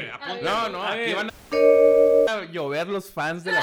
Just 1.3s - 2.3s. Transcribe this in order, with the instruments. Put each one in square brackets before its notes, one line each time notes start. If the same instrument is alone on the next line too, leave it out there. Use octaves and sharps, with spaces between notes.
[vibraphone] D4 A#4 C#5 D#5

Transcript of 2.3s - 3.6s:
a llover los fans de la